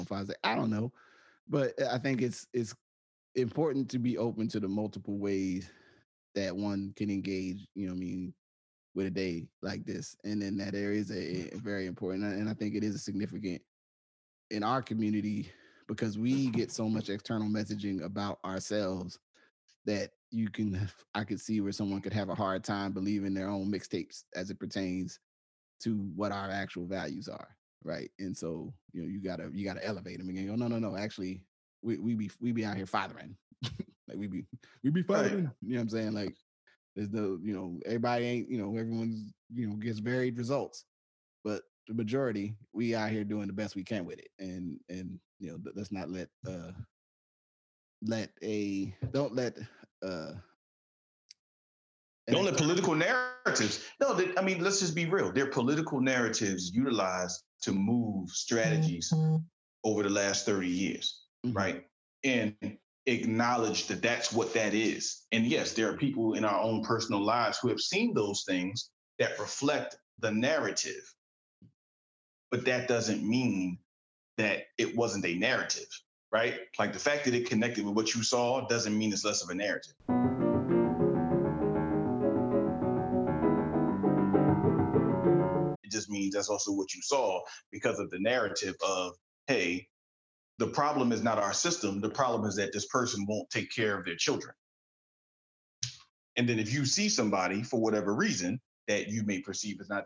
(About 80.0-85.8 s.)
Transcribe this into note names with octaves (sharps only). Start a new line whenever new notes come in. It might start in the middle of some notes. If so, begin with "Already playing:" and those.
B2 F#3 B3
C3
F3 A#3 D4
C3
F3 A#3 D4
E2
C#3 F3 G#3
E2
C#3 F3 G#3
D#2
D#3 G#3
D#2
D#3 G#3
B2
G#3 C#4 E4
B2
G#3 C#4 E4
E2
B2 F#3
E2
B2 F#3
D#2
D#3 G#3 B3 E4
D#2
D#3 G#3 B3 E4
G2
D3 G3 C4 D#4
G2
D3 G3 C4 D#4
C2
C3 E3 A3
C2
C3 E3 A3
F#2
D3 F3
F#2
D3 F3